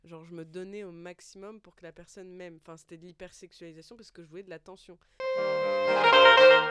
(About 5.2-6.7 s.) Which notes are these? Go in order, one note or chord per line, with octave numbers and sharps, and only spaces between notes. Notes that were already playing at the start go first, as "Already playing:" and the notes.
Already playing: C5
D#3 G3 A#3
G2
D#3 G3 A#3
G#4
A#4
G2 C5
A#4
D#3 A#3 C5
A#4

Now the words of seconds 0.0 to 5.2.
Genre, je me donnais au maximum pour que la personne m'aime. Enfin, c'était de l'hypersexualisation parce que je voulais de l'attention.